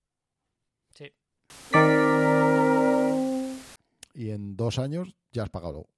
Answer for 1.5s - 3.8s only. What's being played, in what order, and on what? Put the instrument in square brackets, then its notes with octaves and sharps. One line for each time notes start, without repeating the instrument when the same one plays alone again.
[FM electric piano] D#3 D5 B6 [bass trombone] C4 [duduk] A#4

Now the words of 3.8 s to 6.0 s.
Y en dos años ya has pagado.